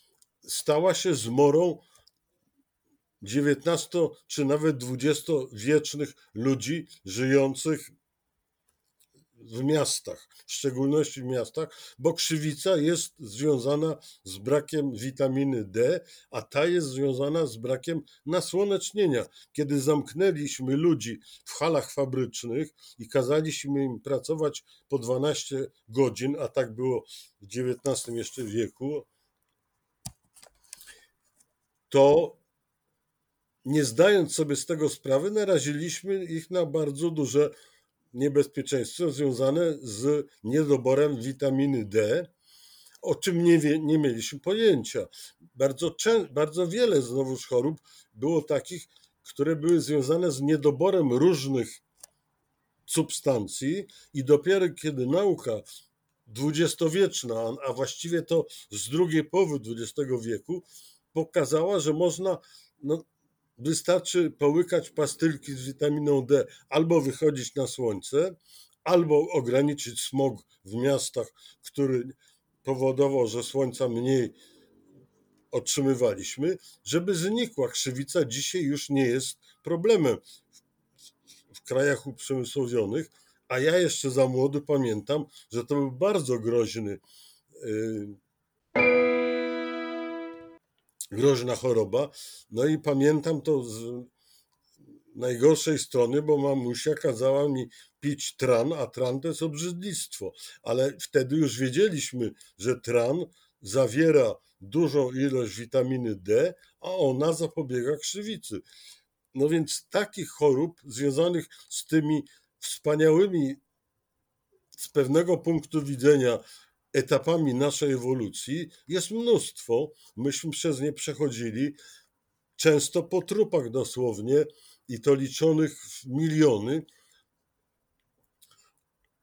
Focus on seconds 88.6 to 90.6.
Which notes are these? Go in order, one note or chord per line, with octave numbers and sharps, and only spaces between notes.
B3 E4 B4 C7 D7